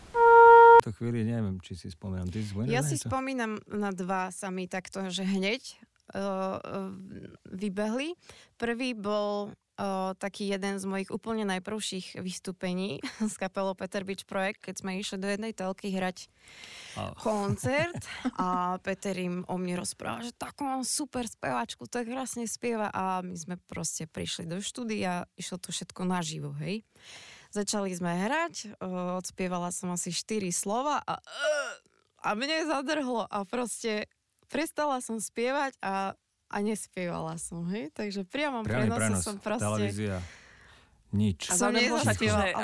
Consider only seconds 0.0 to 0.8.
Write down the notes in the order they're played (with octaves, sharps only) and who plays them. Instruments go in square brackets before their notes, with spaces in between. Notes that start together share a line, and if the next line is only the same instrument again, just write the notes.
[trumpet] A#4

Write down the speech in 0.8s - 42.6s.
tejto chvíli neviem, či si spomínam. Ty si Ja si spomínam na dva sami takto, že hneď uh, vybehli. Prvý bol uh, taký jeden z mojich úplne najprvších vystúpení s kapelou Peter Beach Projekt, keď sme išli do jednej telky hrať A- koncert a Peter im o mne rozpráva, že takú mám super speváčku, tak krásne spieva a my sme proste prišli do štúdia, išlo to všetko naživo, hej. Začali sme hrať, uh, odspievala som asi 4 slova a, a mne zadrhlo a proste prestala som spievať a, a nespievala som, hej. Takže priamo prenose prenos, som proste... televízia, nič. A zadrhlo sa ti, že, a